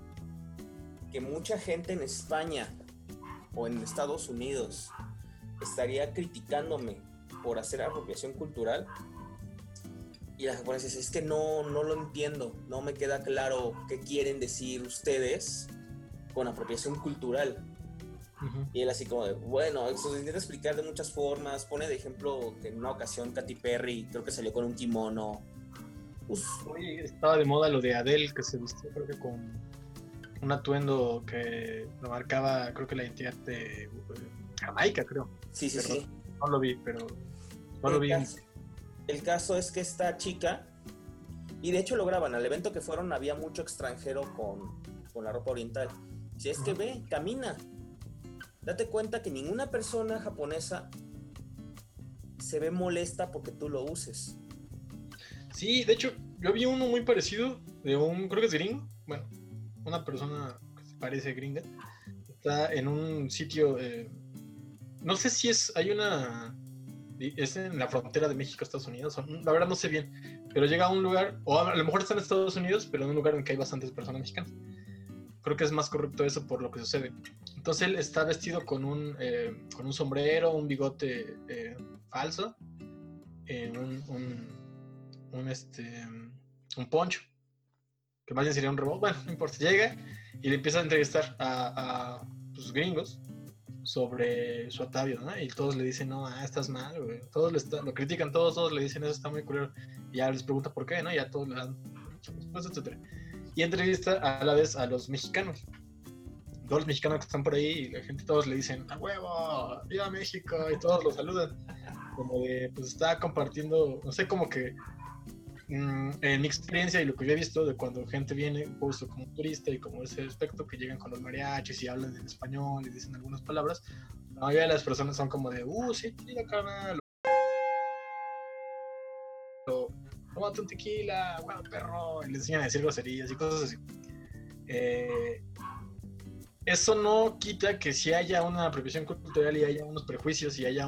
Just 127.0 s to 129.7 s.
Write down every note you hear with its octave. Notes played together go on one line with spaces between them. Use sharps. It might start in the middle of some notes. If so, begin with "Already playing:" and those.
C5 G#5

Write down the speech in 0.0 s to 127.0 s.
que mucha gente en España o en Estados Unidos estaría criticándome por hacer apropiación cultural. Y la japonesa dice, es que no, no lo entiendo, no me queda claro qué quieren decir ustedes con apropiación cultural. Uh -huh. Y él así como de, bueno, eso se intenta explicar de muchas formas, pone de ejemplo que en una ocasión Katy Perry creo que salió con un kimono. Uf. Oye, estaba de moda lo de Adele, que se vistió creo que con un atuendo que lo marcaba, creo que la identidad de uh, Jamaica, creo. Sí, sí, pero sí. No lo vi, pero no lo vi. Caso, el caso es que esta chica, y de hecho lo graban, al evento que fueron había mucho extranjero con, con la ropa oriental. Si es que ve, camina. Date cuenta que ninguna persona japonesa se ve molesta porque tú lo uses. Sí, de hecho, yo vi uno muy parecido de un, creo que es gringo, bueno, una persona que se parece gringa, está en un sitio, eh, no sé si es, hay una, es en la frontera de México, Estados Unidos, la verdad no sé bien, pero llega a un lugar, o a lo mejor está en Estados Unidos, pero en un lugar en que hay bastantes personas mexicanas. Creo que es más correcto eso por lo que sucede. Entonces él está vestido con un, eh, con un sombrero, un bigote eh, falso, eh, un, un, este, un poncho, que más bien sería un robot. Bueno, no importa. Llega y le empieza a entrevistar a, a sus gringos sobre su atavio, ¿no? Y todos le dicen, no, ah, estás mal, güey. Todos le está, lo critican, todos, todos le dicen, eso está muy culero. Y ya les pregunta por qué, ¿no? Y ya todos le dan respuestas, etcétera. Y entrevista a la vez a los mexicanos. Todos los mexicanos que están por ahí, y la gente, todos le dicen, ¡a huevo! ¡Viva México! Y todos lo saludan. Como de, pues está compartiendo, no sé, como que mmm, en mi experiencia y lo que yo he visto de cuando gente viene, justo como turista y como ese aspecto, que llegan con los mariachis y hablan en español y dicen algunas palabras, la mayoría de las personas son como de, ¡uh, sí, tequila, carnal!